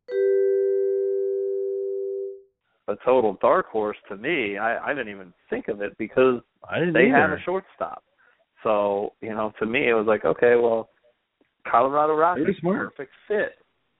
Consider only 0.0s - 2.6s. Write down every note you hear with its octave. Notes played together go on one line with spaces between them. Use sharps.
G4 B4